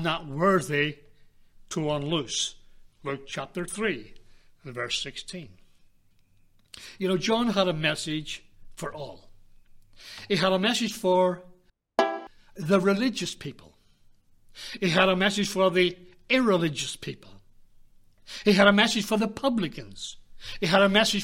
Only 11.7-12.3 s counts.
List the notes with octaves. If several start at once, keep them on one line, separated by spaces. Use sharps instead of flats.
E4 G4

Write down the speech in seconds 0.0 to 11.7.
not worthy to unloose. Luke chapter 3, verse 16. You know, John had a message for all. He had a message for